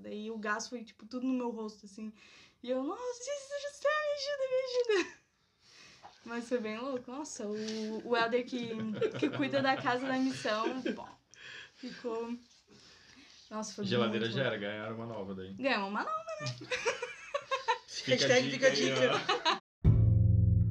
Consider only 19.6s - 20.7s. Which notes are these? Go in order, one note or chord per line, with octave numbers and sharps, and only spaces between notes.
A1 F2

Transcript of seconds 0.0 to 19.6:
Daí o gás foi, tipo, tudo no meu rosto, assim. E eu, nossa, Jesus, me ajuda, me ajuda. Mas foi bem louco. Nossa, o, o Helder que, que cuida da casa da missão, bom, ficou. Nossa, foi Geladeira muito já era, ganharam uma nova daí. Ganhamos uma nova. Fica a Hashtag fica a dica.